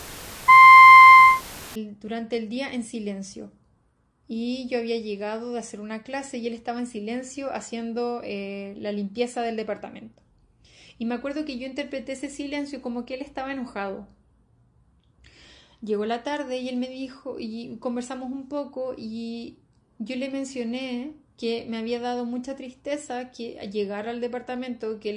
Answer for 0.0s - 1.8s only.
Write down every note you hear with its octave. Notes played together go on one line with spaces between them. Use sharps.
C6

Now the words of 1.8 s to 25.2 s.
durante el día en silencio y yo había llegado de hacer una clase y él estaba en silencio haciendo eh, la limpieza del departamento. Y me acuerdo que yo interpreté ese silencio como que él estaba enojado. Llegó la tarde y él me dijo, y conversamos un poco y yo le mencioné que me había dado mucha tristeza que llegar al departamento, que él